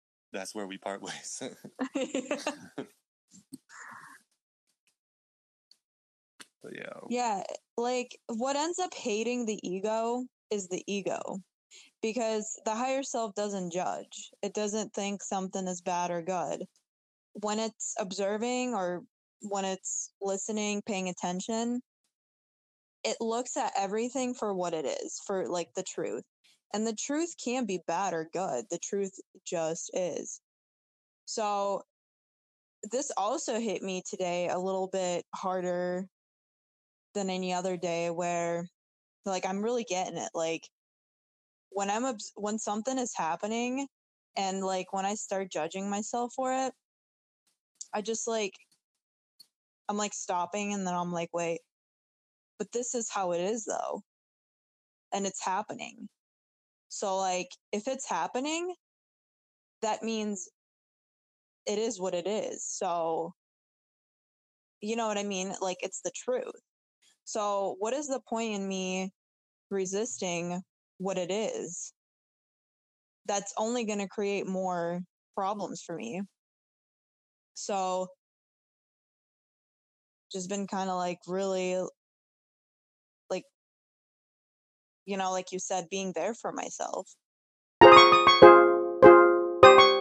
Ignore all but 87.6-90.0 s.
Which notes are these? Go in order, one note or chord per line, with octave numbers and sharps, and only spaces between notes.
F4 G#4 C5 A#5
D#6
C#6
D#6
C#6
F4 G#4 C5
F4 G#4 C5
G4 C5 D#6
C#6